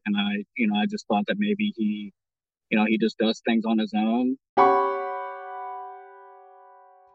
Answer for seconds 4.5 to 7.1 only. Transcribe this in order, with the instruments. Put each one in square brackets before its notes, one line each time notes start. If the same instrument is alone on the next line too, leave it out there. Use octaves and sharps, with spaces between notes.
[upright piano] G4 C#5 F#5 B5 C#6